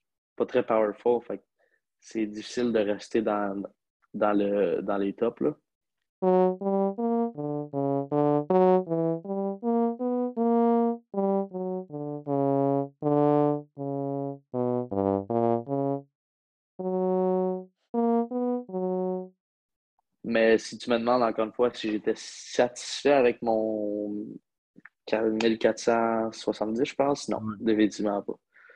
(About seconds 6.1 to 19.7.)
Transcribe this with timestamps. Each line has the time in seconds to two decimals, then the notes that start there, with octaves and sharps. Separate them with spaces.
6.23 F#3
6.61 G3
6.98 A#3
7.36 D3
7.73 C#3
8.12 D3
8.50 F#3
8.87 E3
9.25 G3
9.63 A#3
10.00 B3
10.38 A#3
11.14 G3
11.52 F#3
11.90 D3
12.28 C#3
13.03 D3
13.78 C#3
14.54 B2
14.92 G2
15.29 A#2
15.68 C#3
16.80 F#3
17.94 A#3
18.31 B3
18.70 F#3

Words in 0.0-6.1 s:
pas très powerful. Fait c'est difficile de rester dans, dans, le, dans les tops. Là.